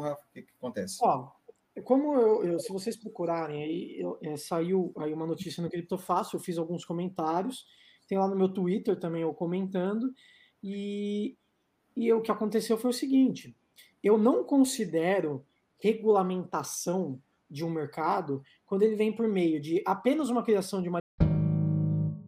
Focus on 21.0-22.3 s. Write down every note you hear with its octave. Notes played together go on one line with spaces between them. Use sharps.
G#2 D#3 F#3 G3